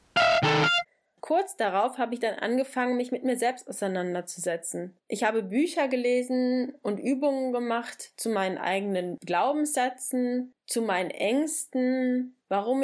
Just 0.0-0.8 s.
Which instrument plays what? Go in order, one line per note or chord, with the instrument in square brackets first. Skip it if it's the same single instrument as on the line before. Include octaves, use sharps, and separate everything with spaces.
[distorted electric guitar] E5 F5
D#3 A4
F5